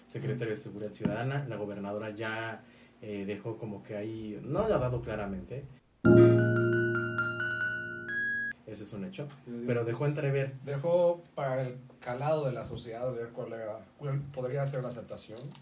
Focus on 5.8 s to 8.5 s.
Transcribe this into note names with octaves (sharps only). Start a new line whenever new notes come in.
A#2 F3 G#3 C#4 F4 F6
F#6
F6
F#6
F6
F6
F#6
F6
F#6
G#6